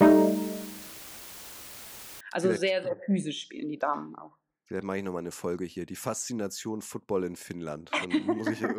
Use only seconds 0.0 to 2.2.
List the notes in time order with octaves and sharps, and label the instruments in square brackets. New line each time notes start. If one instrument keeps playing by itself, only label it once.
[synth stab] G3 A3 D#4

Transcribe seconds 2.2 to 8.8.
Also sehr, sehr physisch spielen die Damen auch. Vielleicht mache ich nochmal eine Folge hier. Die Faszination Football in Finnland. Ich,